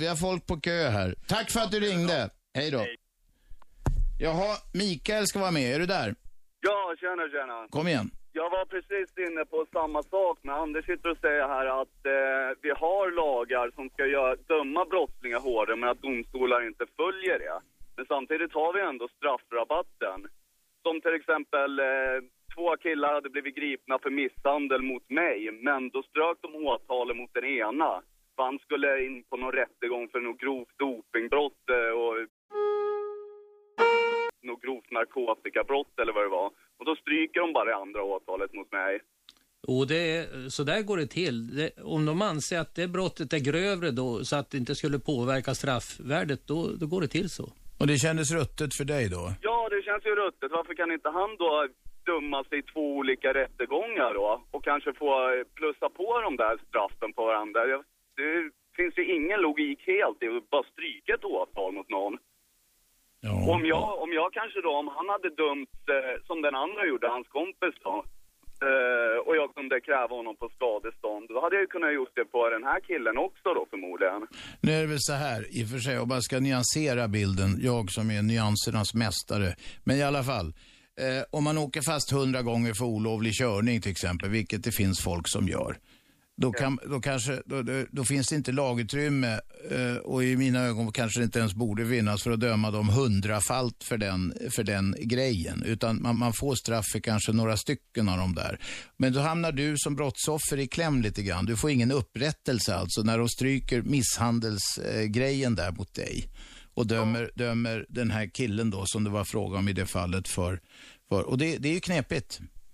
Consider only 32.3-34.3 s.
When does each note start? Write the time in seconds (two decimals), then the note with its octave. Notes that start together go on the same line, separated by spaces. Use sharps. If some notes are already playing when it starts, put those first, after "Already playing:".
32.52 G#4
33.78 A#4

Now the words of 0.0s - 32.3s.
Vi har folk på kö här. Tack för att du ringde. Hej då. Jaha, Mikael ska vara med. Är du där? Ja, tjena, tjena. Kom igen. Jag var precis inne på samma sak, men Anders sitter och säger här att eh, vi har lagar som ska göra, döma brottslingar hårdare, men att domstolar inte följer det. Men samtidigt har vi ändå straffrabatten. Som till exempel, eh, två killar hade blivit gripna för misshandel mot mig, men då strök de åtalet mot den ena. För han skulle in på någon rättegång för något grovt dopingbrott eh, och